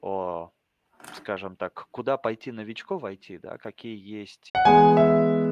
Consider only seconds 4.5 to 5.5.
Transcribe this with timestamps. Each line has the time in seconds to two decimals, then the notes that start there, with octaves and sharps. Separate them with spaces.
4.55 F#5
4.65 E3 G#3 B3 G#5
4.97 E5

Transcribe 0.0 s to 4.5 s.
о скажем так, куда пойти новичку войти, да, какие есть